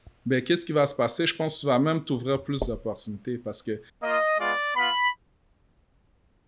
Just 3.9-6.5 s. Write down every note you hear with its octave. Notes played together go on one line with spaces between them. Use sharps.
A#3 F4 D#5
G#3 B3 F4 D5
B3 F4 B5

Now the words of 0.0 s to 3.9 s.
ben, qu'est-ce qui va se passer? Je pense que tu vas même t'ouvrir plus d'opportunités parce que